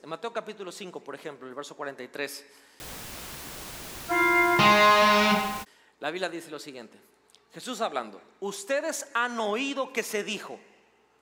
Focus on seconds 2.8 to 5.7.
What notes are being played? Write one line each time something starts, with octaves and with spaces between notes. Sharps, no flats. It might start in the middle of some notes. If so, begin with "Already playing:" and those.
E4 F4 F5
G#3 G5 A#5 C6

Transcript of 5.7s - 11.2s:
la Biblia dice lo siguiente. Jesús hablando, ustedes han oído que se dijo,